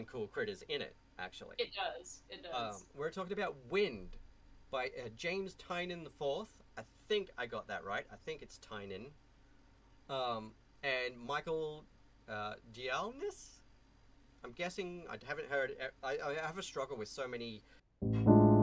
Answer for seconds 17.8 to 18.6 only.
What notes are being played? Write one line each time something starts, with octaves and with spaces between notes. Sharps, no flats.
A1
A2 G#3 D4 F4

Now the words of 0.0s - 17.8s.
cool critters in it. Actually, it does. It does. Um, we're talking about Wynd by uh, James Tynion the Fourth. Think I got that right. I think it's Tynion. Um, and Michael uh. I'm guessing I haven't heard. I, I have a struggle with so many